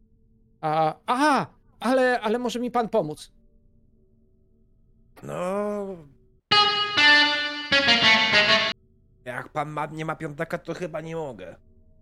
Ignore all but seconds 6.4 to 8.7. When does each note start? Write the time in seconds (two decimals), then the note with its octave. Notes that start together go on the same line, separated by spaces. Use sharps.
6.52 G#4
6.97 D4
7.72 C#4
7.88 A#3
8.03 A3
8.33 G#3
8.48 A3